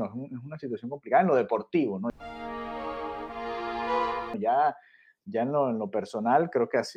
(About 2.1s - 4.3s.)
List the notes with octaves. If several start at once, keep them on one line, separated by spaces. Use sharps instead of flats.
A#3 D#4 G#4 F5
C#5
A#3 F4 G#4
B4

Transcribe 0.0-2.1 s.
es, una situación complicada en lo deportivo, ¿no?